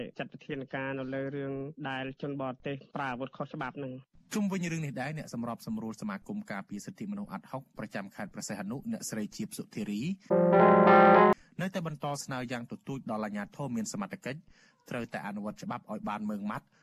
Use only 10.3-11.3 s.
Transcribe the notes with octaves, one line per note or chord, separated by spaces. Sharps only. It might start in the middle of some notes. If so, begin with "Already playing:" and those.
Already playing: F3 G3
G3
F#3 G#3
F3 G3
F#3 G#3